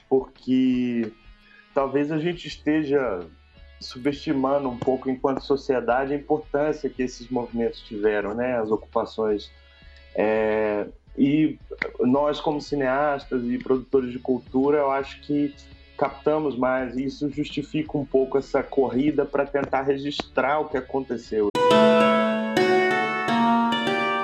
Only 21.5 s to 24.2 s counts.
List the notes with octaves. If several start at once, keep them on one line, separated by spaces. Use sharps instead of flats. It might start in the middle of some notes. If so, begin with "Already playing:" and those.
B4
A3
C#5
F#4
A4
A#3
D5
G4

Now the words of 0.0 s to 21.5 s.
porque talvez a gente esteja subestimando um pouco enquanto sociedade a importância que esses movimentos tiveram, né, as ocupações. É, e nós como cineastas e produtores de cultura, eu acho que captamos mais e isso justifica um pouco essa corrida para tentar registrar o que aconteceu